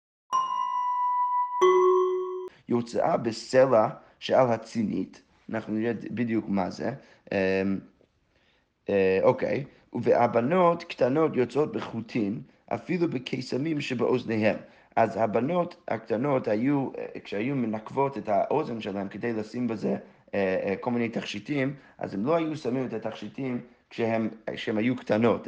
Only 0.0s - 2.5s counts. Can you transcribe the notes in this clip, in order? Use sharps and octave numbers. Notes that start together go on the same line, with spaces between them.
B5 C6
F#4 C#6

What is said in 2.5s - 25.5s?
יוצאה בסלע שעל הצינית, אנחנו נראה בדיוק מה זה, אמ, אה, אוקיי, והבנות קטנות יוצאות בחוטים, אפילו בקיסמים שבאוזניהם. אז הבנות הקטנות היו, אה, כשהיו מנקבות את האוזן שלהם כדי לשים בזה אה, כל מיני תכשיטים, אז הם לא היו שמים את התכשיטים כשהם, כשהם היו קטנות,